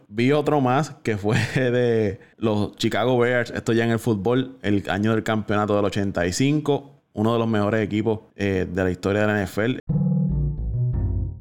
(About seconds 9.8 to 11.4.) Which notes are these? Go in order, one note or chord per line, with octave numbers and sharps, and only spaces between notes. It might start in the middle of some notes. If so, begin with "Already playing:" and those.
D3 E3 F#3
A#1 D3
A1
B2
A1 F2 G#2 C3